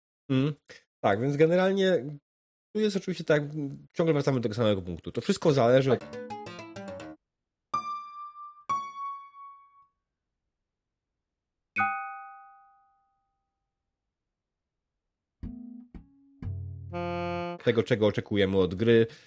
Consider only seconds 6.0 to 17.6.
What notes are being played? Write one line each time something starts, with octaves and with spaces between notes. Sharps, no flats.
D2
B3
G#4
F3
E4
G3
F#2
D#2
D6
C#6
G5 D#6 F#6 C#7 D#7
A3 B3
C#4
F#2 C3
F3